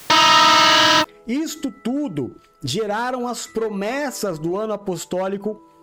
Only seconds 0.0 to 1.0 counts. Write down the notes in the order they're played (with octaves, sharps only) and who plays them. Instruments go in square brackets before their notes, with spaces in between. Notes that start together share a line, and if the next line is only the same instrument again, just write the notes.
[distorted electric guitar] D#4 E4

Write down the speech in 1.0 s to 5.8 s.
Isto tudo geraram as promessas do ano apostólico